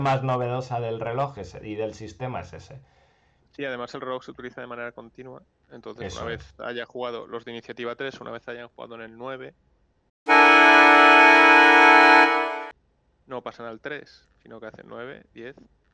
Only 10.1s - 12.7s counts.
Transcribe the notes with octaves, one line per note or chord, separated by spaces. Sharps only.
D4 E4 A4 A#4 F#5 G#5